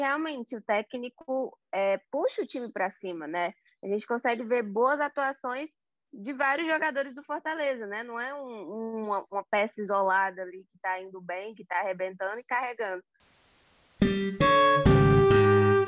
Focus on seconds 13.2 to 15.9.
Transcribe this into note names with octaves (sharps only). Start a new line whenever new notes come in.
G3
D3 C#5
G#1 C#3 G3 G4
G#2